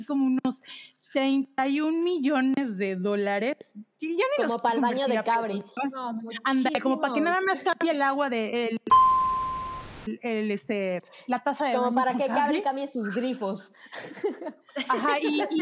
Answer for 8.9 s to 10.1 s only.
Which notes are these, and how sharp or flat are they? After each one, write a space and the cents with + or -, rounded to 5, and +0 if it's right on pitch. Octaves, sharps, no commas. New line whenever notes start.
C6 -15